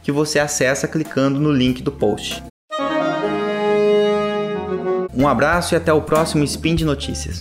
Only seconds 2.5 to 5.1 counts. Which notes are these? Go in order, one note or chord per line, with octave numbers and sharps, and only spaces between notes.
D#5
D#2 C#4 C#5
D#4 D#5
D#3 F#3 F4 F5
D#4 D#5
D#2 G#3 G#4
D#3 F#3
D#2
D#3 F#3
D#2
D#3 F#3
F2 F#3 F#4
F#3 F#4
F3 A#3
F#3 F#4